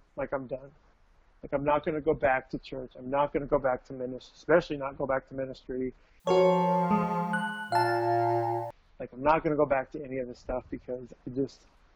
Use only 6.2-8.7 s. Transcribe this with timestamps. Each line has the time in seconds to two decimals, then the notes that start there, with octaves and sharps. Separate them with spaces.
6.27 F3 F#4 A#4 C#5
6.91 G#3
7.33 F#6
7.72 A#2 F5 A5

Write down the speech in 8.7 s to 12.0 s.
Like I'm not gonna go back to any of this stuff because I just